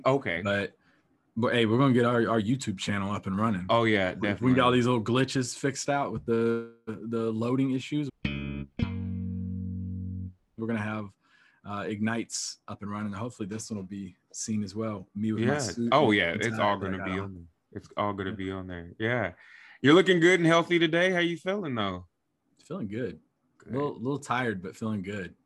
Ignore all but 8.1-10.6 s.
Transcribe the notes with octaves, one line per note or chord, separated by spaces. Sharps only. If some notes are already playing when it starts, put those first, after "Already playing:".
C#2 D3
F#2 A#3